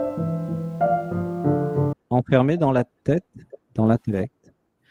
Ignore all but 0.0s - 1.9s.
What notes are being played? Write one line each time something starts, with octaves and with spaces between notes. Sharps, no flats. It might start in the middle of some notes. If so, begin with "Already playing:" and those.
Already playing: D4 C5 E5
E3
E3
F3 D5 F5
F3
D3
D3